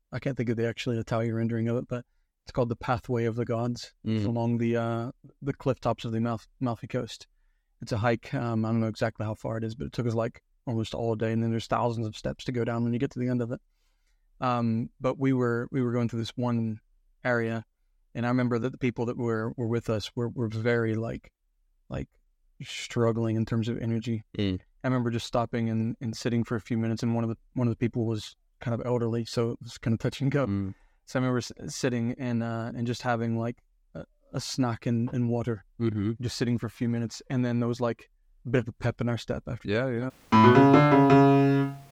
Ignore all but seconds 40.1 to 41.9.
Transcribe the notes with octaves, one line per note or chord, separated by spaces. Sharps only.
A2
B2
C#3
D3
C#3
C#3